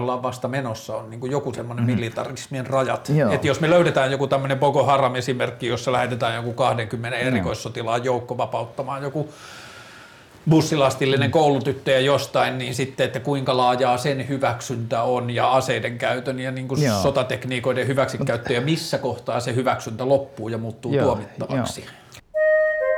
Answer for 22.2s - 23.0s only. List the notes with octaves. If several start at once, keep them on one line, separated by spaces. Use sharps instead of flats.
D#5
C5